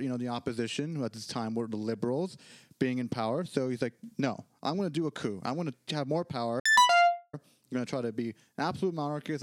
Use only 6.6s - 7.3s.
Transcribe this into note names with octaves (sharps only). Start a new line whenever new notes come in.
A6
B5
F5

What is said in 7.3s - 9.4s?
I'm going to try to be an absolute monarchist.